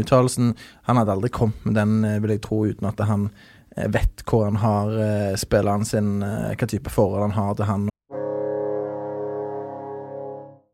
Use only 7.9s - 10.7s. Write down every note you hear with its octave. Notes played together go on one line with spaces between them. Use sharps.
G#2 C#3